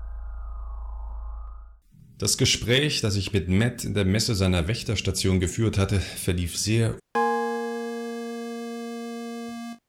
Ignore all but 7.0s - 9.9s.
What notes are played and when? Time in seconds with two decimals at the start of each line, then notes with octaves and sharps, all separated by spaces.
7.15 A#3 A#4 G#5 C6 G#6